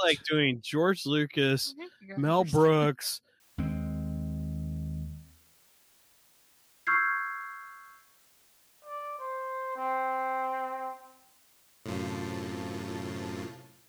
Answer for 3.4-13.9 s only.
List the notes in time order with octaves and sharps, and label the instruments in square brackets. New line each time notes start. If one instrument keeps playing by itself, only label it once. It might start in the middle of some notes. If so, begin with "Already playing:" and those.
[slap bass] D#2 G#3 C4
[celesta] C#6 E6 F6 G6 G#6 C7
[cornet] D5
C5
C4
[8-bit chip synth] F#2 A2 [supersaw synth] C3 F4 A5